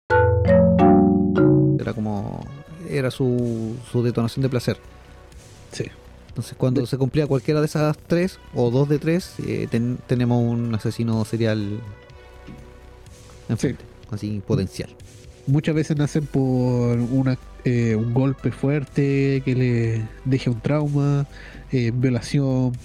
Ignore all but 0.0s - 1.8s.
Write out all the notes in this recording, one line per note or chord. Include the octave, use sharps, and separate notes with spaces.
F2 A2 B4 A5 F6 F#6
F3 A3 C#5 A#6
G3 A#3 D4 F#4 F5 G5
C#3 D#4 F#4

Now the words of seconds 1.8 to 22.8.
era como... Era su, su detonación de placer. Sí. Entonces cuando se cumplía cualquiera de esas tres o dos de tres, eh, ten- tenemos un asesino serial enfrente, así potencial. Muchas veces nacen por una, eh, un golpe fuerte que le deje un trauma, eh, violación